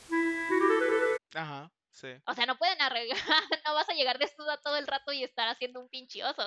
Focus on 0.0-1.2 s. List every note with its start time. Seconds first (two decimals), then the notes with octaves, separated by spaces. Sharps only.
0.10 E4
0.50 F#4
0.60 G4
0.69 A4
0.80 B4
0.91 A4
1.01 B4